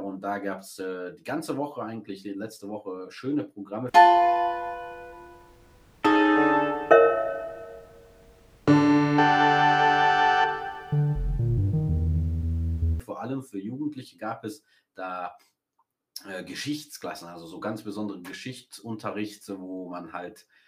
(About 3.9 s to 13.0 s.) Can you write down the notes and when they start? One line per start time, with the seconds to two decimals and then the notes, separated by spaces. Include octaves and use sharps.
3.94 F4 B4 A5
6.04 C#4 D#4 G#4 A4
6.36 D3
6.91 A#4 C#5 E5
8.67 D3
9.18 G4 A4 F#5
10.92 D3
11.15 F1
11.39 A#2
11.57 G2
11.73 D#3
11.89 E2
12.43 E2
12.82 E2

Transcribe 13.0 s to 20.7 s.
Vor allem für Jugendliche gab es da äh, Geschichtsklassen, also so ganz besondere Geschichtsunterricht, wo man halt